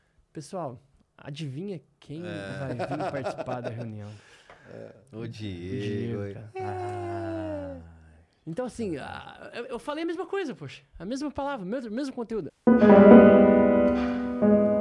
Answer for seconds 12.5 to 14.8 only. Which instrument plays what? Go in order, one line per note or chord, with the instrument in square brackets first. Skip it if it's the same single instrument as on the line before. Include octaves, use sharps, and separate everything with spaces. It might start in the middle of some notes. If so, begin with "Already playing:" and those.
[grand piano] B3
G#3
G3
G#3
B3
G#3